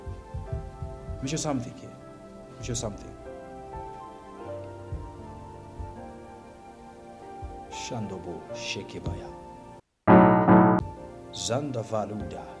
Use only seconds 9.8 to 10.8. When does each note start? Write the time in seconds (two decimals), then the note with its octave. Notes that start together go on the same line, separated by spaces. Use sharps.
10.08 B1 A2 F#3
10.48 B1 A2 F#3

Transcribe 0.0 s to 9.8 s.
Let me show something here. Let me show something. Shandobo Shekibaya.